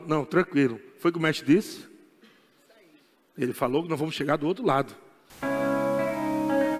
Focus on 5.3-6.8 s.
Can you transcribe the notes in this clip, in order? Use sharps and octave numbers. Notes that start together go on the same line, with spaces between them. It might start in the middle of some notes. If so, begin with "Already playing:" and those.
C#3 G#3 B3 C#4 E4
E4
D#4
C#4
D#4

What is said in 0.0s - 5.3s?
Não, tranquilo. Foi o que o mestre disse? Ele falou que nós vamos chegar do outro lado.